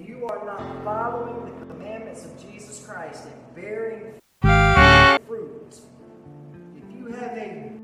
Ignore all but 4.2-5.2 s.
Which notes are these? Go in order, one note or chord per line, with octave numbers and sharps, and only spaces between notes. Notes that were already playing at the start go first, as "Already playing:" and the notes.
G#1 G4 F5
D1 C#4 F#4 A4